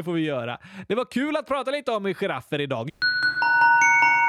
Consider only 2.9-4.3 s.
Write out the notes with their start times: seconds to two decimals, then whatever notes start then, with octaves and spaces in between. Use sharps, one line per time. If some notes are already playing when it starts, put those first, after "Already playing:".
3.02 F#6
3.23 F#6
3.42 A#5
3.61 A#5
3.82 C#7
4.02 A#5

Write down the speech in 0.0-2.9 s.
får vi göra. Det var kul att prata lite om giraffer idag.